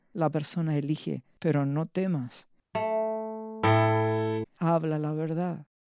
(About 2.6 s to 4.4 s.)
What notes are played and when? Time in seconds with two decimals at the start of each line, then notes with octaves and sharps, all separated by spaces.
2.75 A3
3.63 A2 E4 A4 G5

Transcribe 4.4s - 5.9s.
Habla la verdad.